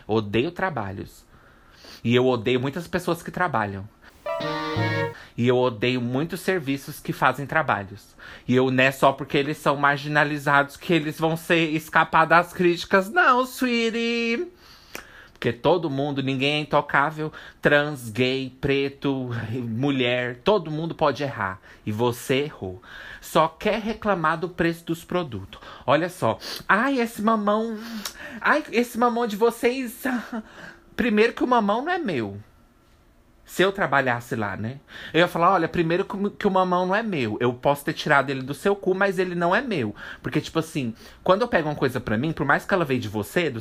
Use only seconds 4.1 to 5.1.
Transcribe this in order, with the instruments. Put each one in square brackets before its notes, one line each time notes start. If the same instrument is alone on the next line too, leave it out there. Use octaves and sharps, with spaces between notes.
[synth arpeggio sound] D5 E5 [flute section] B5
[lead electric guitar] D#3 D#4 [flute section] D4 A#4
[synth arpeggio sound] A2 F3 [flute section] A#4 C#5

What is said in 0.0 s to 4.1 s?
Odeio trabalhos. E eu odeio muitas pessoas que trabalham.